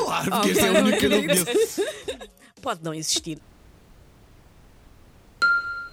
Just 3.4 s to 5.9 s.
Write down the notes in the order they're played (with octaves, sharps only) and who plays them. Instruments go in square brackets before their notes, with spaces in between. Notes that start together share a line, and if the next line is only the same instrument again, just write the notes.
[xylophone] F6